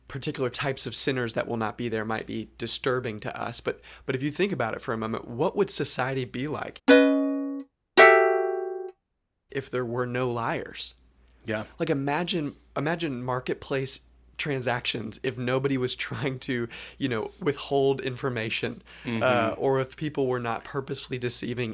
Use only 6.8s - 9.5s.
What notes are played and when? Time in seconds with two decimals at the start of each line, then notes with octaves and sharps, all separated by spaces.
6.88 C#4 B4 D#5
7.97 F#4 G4 A4 E5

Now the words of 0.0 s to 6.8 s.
particular types of sinners that will not be there might be disturbing to us. But but if you think about it for a moment, what would society be like